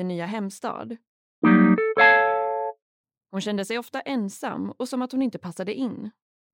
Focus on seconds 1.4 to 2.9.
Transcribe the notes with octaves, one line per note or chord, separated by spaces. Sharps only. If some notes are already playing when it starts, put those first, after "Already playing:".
F#3 G3 A#3 D#4
A4
A4 C#5 F5 A5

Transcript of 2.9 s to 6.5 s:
Hon kände sig ofta ensam och som att hon inte passade in.